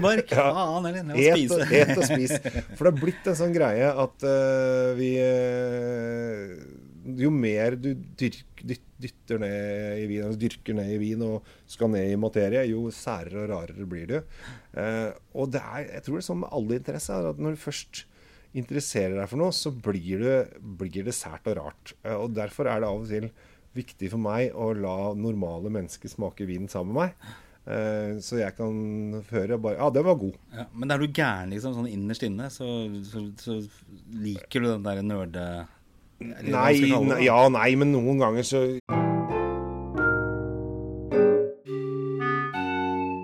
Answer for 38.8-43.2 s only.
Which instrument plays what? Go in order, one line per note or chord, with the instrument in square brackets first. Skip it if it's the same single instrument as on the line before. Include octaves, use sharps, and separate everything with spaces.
[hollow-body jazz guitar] A#2 E3 G3 [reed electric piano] G#5 D6
[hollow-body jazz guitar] C2 F4 A4
[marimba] A2 F6 [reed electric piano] D#4 F#4 A#4
[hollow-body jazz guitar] G3 B3 D4 [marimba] G#4 C#5 D5
[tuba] C#3 [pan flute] G4
[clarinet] B3
[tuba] F#2 [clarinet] F#5 [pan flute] A5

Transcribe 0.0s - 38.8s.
bark. Ja. Heller. La Et, og- et og spis. For det har blitt en sånn greie at uh, vi eh, Jo mer du dyrk, dytter ned i vin, altså dyrker ned i vin og skal ned i materie, jo særere og rarere blir du. Eh, og det er, jeg tror det er sånn med alle interesser, at når du først interesserer deg for noe, så blir det, blir det sært og rart. Eh, og derfor er det av og til viktig for meg å la normale mennesker smake vin sammen med meg. Eh, så jeg kan høre bare Ja, den var god. Ja, men er du gæren, liksom, sånn innerst inne, så, så, så liker du den der nerde... Nei, da. ja, nei, men noen ganger så